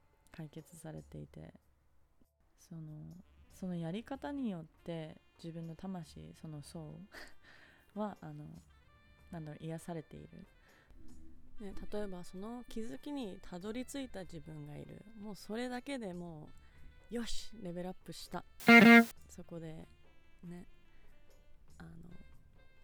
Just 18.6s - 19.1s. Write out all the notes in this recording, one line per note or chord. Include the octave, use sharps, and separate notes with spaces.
A#3
G3
A#3